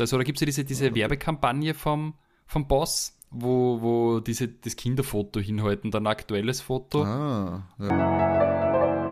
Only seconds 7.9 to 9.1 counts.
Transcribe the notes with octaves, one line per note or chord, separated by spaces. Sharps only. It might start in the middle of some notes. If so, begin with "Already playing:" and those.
Already playing: F#1 F#2 E3 F#5
E5
E5
E5
D5
E5
C5
D5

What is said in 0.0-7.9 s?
Ja. Also, da gibt es ja diese, diese Werbekampagne vom, vom Boss, wo, wo diese, das Kinderfoto hinhalten, dann ein aktuelles Foto. Ah, ja.